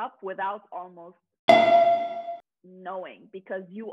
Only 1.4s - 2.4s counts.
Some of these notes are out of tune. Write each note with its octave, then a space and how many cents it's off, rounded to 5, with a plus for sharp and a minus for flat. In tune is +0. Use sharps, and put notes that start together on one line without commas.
F5 -35